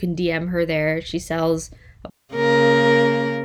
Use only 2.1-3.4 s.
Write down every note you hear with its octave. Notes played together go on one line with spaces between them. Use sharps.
C#3 A#3 A#4